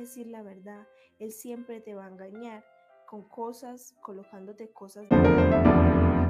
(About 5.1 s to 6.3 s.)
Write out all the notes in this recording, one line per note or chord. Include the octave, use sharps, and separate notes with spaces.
F1 E2 D3 F3 C5
A#4
C5
E5
F1 E2 D3 F3 D5